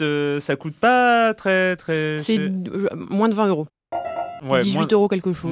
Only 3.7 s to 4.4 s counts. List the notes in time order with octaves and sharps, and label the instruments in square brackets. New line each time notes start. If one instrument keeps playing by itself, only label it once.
[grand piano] F5
E5
F5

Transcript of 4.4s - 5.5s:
Ouais, 18 moins- euros quelque chose.